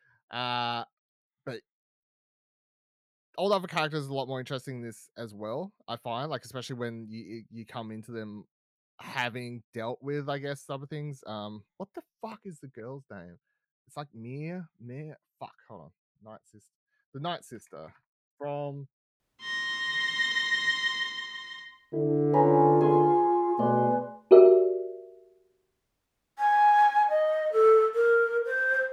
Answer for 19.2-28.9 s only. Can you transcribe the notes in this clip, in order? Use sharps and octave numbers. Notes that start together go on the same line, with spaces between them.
C6 A#6
D3 E4
C#4 F4 B4 A#5 B5
G#4 G#5 C6
B2 A3 B4 D5 C6
F#4 G4 A#4 D5 E5
G#5
D#5
A4
A#4
C5